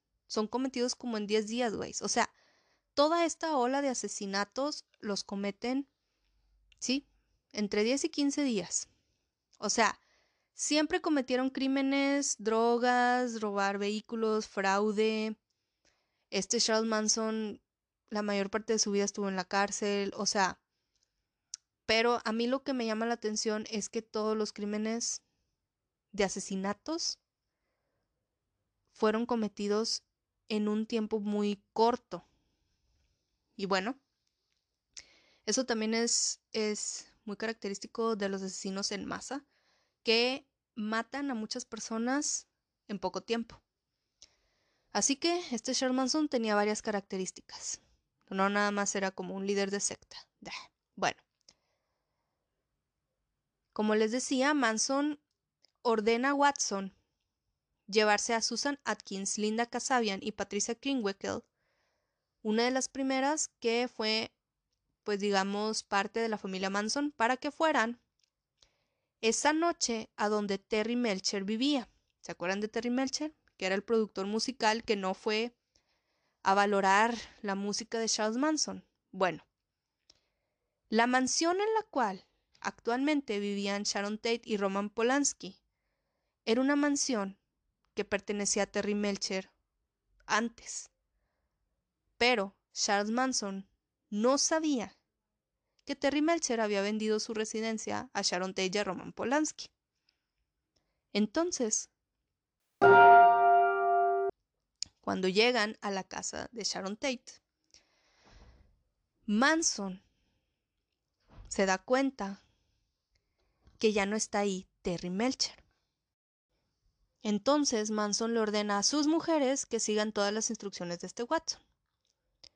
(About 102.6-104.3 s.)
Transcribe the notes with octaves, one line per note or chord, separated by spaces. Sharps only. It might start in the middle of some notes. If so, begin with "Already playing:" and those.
G4 F5 A#5